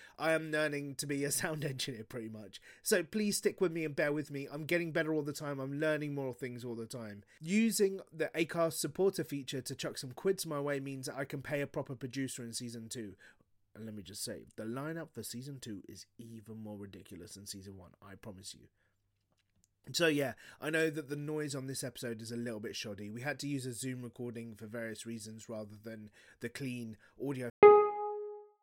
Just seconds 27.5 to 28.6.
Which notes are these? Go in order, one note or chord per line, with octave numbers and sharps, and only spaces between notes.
G#4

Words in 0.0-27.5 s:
I am learning to be a sound engineer pretty much. So please stick with me and bear with me. I'm getting better all the time. I'm learning more things all the time. Using the Acast supporter feature to chuck some quids my way means I can pay a proper producer in season 2. And let me just say, the lineup for season 2 is even more ridiculous than season 1, I promise you. So yeah, I know that the noise on this episode is a little bit shoddy. We had to use a Zoom recording for various reasons rather than the clean audio